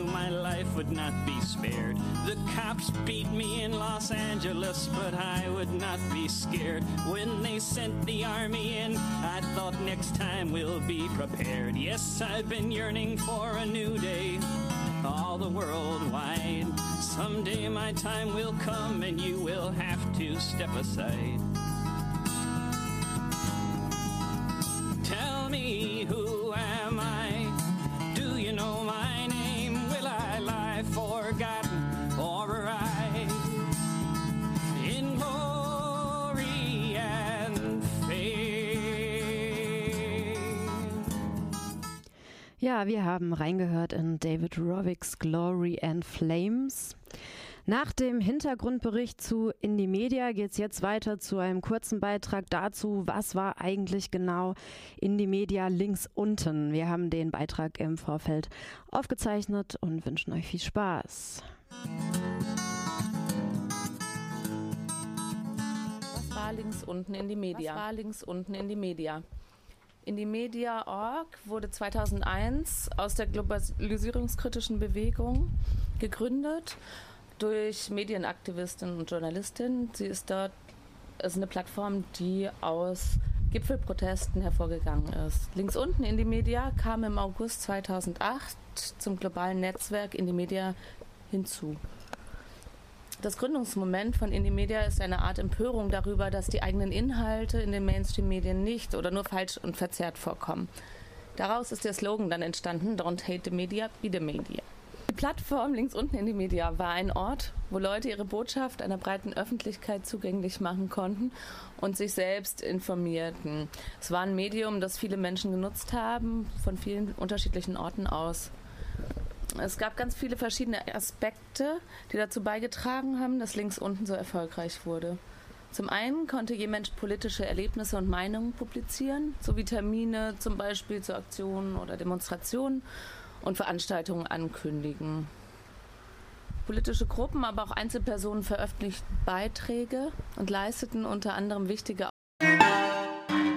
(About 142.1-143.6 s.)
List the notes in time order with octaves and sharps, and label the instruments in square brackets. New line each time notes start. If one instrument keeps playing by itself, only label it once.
[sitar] E3 D#4
[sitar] G3 [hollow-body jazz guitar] A5
[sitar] F#2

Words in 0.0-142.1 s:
my life would not be spared. The cops beat me in Los Angeles, but I would not be scared. When they sent the army in, I thought next time we'll be prepared. Yes, I've been yearning for a new day all the world wide. Someday my time will come and you will have to step aside. Ja, wir haben reingehört in David Rovicks Glory and Flames. Nach dem Hintergrundbericht zu Indie Media geht es jetzt weiter zu einem kurzen Beitrag dazu, was war eigentlich genau Indie Media links unten. Wir haben den Beitrag im Vorfeld aufgezeichnet und wünschen euch viel Spaß. Was war links unten in die Media? Was war links unten in die Media? Indie Media.org wurde 2001 aus der globalisierungskritischen Bewegung gegründet durch Medienaktivistinnen und Journalistinnen. Sie ist dort ist eine Plattform, die aus Gipfelprotesten hervorgegangen ist. Links unten in die Media kam im August 2008 zum globalen Netzwerk Indie Media hinzu. Das Gründungsmoment von Indie Media ist eine Art Empörung darüber, dass die eigenen Inhalte in den Mainstream-Medien nicht oder nur falsch und verzerrt vorkommen. Daraus ist der Slogan dann entstanden: Don't hate the media, be the media. Die Plattform links unten in die Media war ein Ort, wo Leute ihre Botschaft einer breiten Öffentlichkeit zugänglich machen konnten und sich selbst informierten. Es war ein Medium, das viele Menschen genutzt haben, von vielen unterschiedlichen Orten aus. Es gab ganz viele verschiedene Aspekte, die dazu beigetragen haben, dass links unten so erfolgreich wurde. Zum einen konnte je Mensch politische Erlebnisse und Meinungen publizieren, sowie Termine zum Beispiel zu Aktionen oder Demonstrationen und Veranstaltungen ankündigen. Politische Gruppen, aber auch Einzelpersonen veröffentlichten Beiträge und leisteten unter anderem wichtige